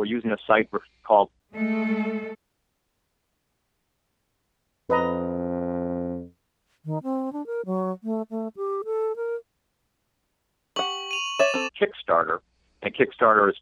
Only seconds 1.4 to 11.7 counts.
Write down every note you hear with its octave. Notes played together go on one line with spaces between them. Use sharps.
G#3 A3 A4
F2 B4 D#5 A#5
D#3
C4
D4
A#4
F#3
A3
A3
G4
A4
A#4
G4 F#5 C#6 F#7
D#7 F7
C#5 E5 D6 A6 E7
C4 A4